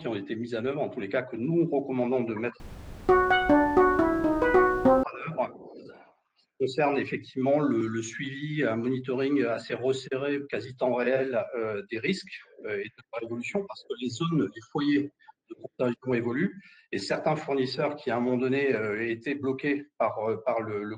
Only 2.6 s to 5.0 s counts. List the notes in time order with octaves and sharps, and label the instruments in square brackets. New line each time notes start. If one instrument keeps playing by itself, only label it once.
[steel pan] F#4
F#5
D4
F#4
E4
D#4
B4
F#4
C4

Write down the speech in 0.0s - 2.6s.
qui ont été mises en œuvre, en tous les cas que nous recommandons de mettre